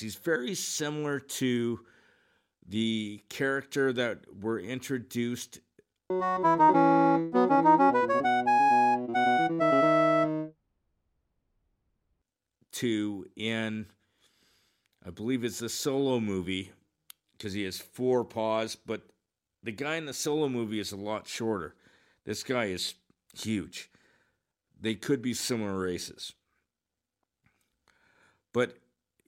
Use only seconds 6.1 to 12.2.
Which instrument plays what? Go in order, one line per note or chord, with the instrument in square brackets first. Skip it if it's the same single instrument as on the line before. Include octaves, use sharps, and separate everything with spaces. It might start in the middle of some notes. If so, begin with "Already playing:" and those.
Already playing: [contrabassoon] F#3
[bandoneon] F#4
[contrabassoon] E3 [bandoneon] E4
[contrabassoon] D#3 [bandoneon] D#4
[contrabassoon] F#3
[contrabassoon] E3 [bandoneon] C#4
[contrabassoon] F#3 [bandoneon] B3
[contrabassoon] D#3 [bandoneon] C#4
[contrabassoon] E3
[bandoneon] D#4
[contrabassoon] F#3 [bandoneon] C#4
[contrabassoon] B2 [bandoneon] B4
[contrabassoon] A#2
[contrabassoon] B2 [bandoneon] C#5
[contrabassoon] C#3
[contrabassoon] B2 [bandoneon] F#5
[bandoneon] G#5
[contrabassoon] C#3
B2
A#2
[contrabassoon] B2 [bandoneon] F#5
[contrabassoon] B2
E3
E3
[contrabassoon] D#3 [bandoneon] E5
[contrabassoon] C#3
D#3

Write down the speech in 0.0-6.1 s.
He's very similar to the character that we're introduced